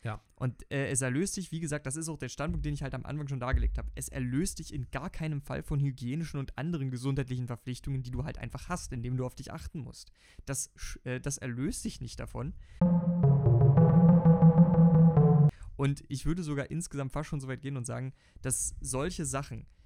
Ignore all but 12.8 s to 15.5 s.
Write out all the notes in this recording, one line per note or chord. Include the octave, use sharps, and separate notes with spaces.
F3
C#3
A#2
C#3
E3
E3
F3
F3
E3
E3
F3
E3
E3
D3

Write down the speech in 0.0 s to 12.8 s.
Ja. Und äh, es erlöst dich, wie gesagt, das ist auch der Standpunkt, den ich halt am Anfang schon dargelegt habe. Es erlöst dich in gar keinem Fall von hygienischen und anderen gesundheitlichen Verpflichtungen, die du halt einfach hast, indem du auf dich achten musst. Das, äh, das erlöst dich nicht davon.